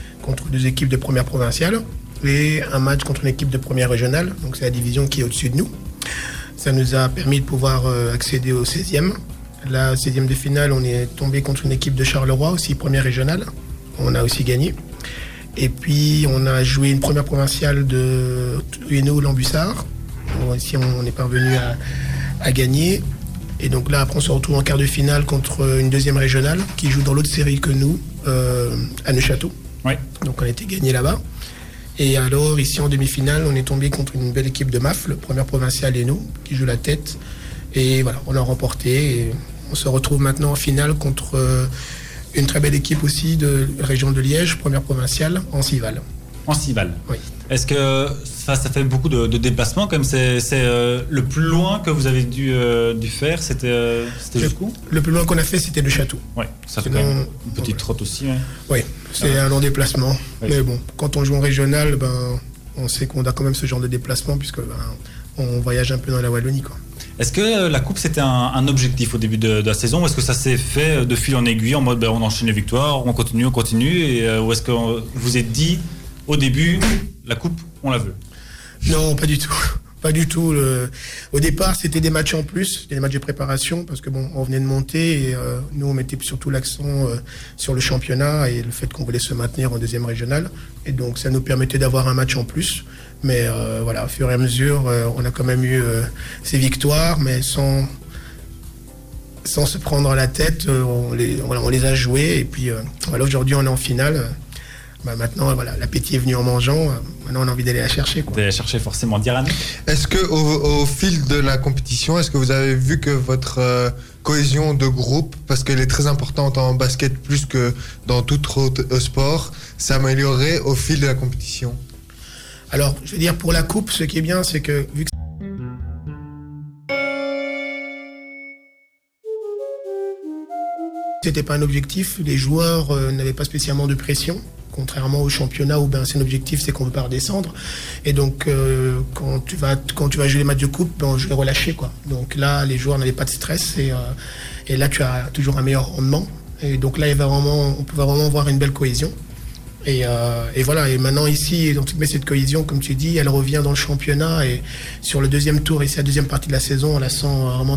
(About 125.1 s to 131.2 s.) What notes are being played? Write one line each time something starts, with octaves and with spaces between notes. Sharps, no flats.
D#2
G3
B2
D#2
D3
C#4 D5 F5 C#7
A4
G#4
C#5
G4
D#4
F5
E4
F5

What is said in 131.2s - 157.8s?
c'était pas un objectif, les joueurs euh, n'avaient pas spécialement de pression. Contrairement au championnat où ben, c'est un objectif, c'est qu'on ne veut pas redescendre. Et donc, euh, quand, tu vas, quand tu vas jouer les matchs de coupe, ben, je vais relâcher. Quoi. Donc là, les joueurs n'avaient pas de stress et, euh, et là, tu as toujours un meilleur rendement. Et donc là, il va vraiment, on peut vraiment voir une belle cohésion. Et, euh, et, voilà, et maintenant ici, donc, mais cette cohésion, comme tu dis, elle revient dans le championnat et sur le deuxième tour c'est la deuxième partie de la saison, on la sent vraiment